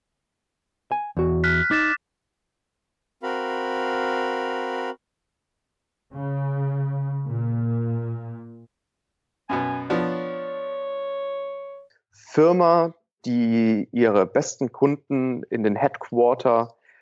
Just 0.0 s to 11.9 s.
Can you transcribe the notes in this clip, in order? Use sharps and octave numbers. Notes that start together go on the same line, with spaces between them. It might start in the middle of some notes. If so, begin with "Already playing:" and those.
G#5
E2 F#4
F6 F#6 B6
D#4 D6 A6 E7
C4 F#4 A#4 F5 B5
C#3
A#2
F#2 B2 B3 G#5
F3 B3 D4 C#5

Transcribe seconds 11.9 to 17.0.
Firma, die ihre besten Kunden in den Headquarter